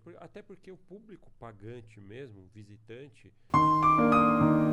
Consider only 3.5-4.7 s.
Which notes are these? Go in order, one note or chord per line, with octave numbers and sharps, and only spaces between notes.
D#3 C6
D6
A#3 D4
D#6
D#3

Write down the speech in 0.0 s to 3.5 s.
por- até porque o público pagante mesmo, visitante,